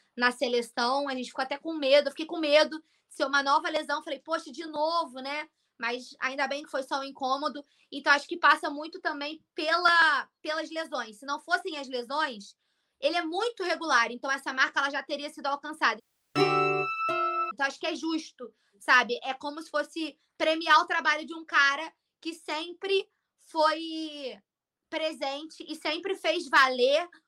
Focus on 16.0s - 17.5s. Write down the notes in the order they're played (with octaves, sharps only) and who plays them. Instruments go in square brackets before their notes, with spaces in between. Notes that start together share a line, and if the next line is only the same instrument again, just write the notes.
[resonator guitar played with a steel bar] D3 F#4 G4 [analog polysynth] E6
[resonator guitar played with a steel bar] F4 E5